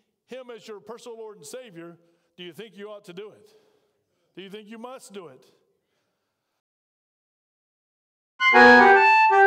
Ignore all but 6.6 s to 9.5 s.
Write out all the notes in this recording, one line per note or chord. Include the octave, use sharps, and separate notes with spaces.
C6 F#6
B3 F#4 A#4 G#5
G4 F#5
A5
G4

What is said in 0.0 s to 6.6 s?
him as your personal Lord and Savior, do you think you ought to do it? Do you think you must do it?